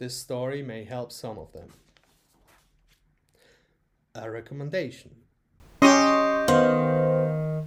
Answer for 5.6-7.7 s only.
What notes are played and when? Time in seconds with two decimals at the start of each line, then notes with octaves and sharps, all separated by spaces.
5.82 C#4 G4 D#5 C6 C#6
6.48 D#3 B3 C5 F5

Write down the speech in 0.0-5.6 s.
this story may help some of them. A recommendation